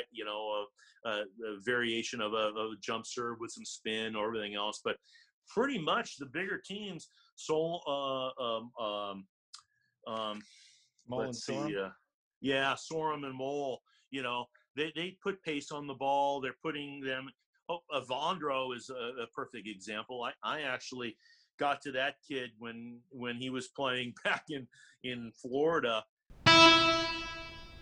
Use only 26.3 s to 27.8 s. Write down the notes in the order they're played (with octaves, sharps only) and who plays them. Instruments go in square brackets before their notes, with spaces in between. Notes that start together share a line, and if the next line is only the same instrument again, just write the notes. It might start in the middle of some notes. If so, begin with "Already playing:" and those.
[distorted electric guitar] E4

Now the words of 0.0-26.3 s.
you know, a, a, a variation of a, of a, jump serve with some spin or everything else. But pretty much the bigger teams, so uh, um, um, um, let's see, uh, yeah, Sorum and Mol, you know, they they put pace on the ball. They're putting them Oh, Evandro is a, a, perfect example. I, I actually got to that kid when when he was playing back in in Florida,